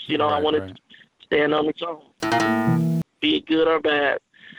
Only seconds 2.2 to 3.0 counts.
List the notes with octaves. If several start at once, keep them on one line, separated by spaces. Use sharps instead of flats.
A2 E4
A#2
A2
A#3
E3